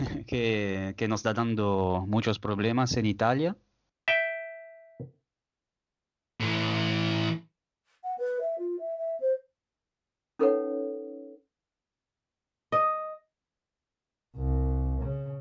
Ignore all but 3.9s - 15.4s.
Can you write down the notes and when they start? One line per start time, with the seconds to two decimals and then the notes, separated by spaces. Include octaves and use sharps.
4.08 E5 G5
6.40 A2 E3
8.04 F#5
8.18 B4
8.41 E5
8.58 F4
8.79 E5
8.97 E5
9.20 C5
10.39 C#4 D#4 A4 B4 C#5 F#5
12.72 D#5
14.36 C2
15.01 C#3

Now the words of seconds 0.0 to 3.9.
que, que nos está dando muchos problemas en Italia.